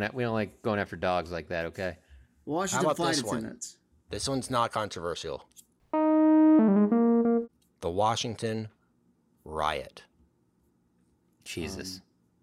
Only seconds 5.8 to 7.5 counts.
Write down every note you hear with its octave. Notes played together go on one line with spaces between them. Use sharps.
D#4
A3
G3
G#3
A#3
A#3